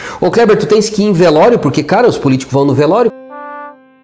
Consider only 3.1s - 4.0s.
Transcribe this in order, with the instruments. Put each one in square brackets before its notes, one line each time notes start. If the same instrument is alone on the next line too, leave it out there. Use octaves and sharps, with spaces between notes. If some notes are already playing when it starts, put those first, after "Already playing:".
Already playing: [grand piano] C4
[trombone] D4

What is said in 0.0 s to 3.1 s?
Ô, Kleber, tu tens que ir em velório, porque, cara, os políticos vão no velório,